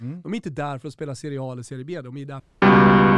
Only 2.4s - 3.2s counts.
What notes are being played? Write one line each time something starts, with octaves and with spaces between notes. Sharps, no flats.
C#2 B2 G3